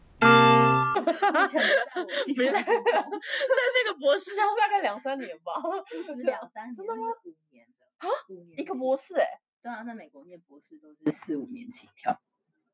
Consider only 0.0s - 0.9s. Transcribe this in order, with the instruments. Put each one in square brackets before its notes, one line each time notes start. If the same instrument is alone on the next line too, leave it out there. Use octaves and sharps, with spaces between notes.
[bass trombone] C3 [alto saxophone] A#3 [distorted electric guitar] A5 [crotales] D6 F6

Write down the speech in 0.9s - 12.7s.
前在在那 个博士上大概两三年吧， 不止两三年，真的吗？五年的啊，一个博士哎，对啊，在美国念博士都是四五年起跳。